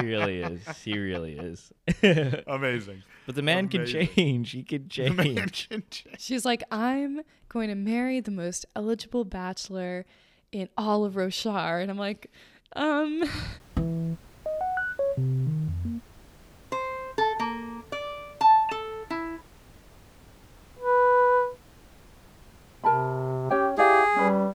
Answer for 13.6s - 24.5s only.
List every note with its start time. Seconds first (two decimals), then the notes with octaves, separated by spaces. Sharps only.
13.77 E3
14.46 D#5
14.61 F#5
14.77 F#6
14.99 C#5
15.17 C3
15.47 D#3
15.68 F2
15.85 A#3
16.72 C5
17.18 A4
17.39 A#3
17.92 D5
18.41 A5
18.71 A4
19.10 E4
20.79 B4
22.84 C3 A#4 A5 B5
23.51 C#4 G4 C#5 G5
23.78 E4 G4 G#4 D5 F5
24.16 G3 C#4 B4